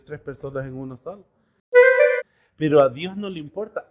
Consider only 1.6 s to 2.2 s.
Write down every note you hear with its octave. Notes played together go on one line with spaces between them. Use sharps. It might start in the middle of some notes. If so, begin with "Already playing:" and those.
B4
C5
D5